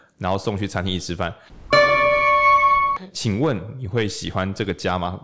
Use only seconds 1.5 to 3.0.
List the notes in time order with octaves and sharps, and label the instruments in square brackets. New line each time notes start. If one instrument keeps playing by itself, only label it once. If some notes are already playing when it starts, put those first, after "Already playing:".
[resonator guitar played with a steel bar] D5 [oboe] C#6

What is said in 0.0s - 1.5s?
然后送去餐厅一起吃饭。